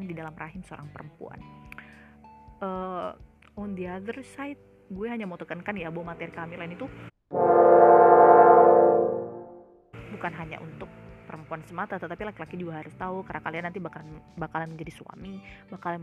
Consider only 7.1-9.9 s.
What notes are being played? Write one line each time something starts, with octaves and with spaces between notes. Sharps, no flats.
G2 A#2 D3 F3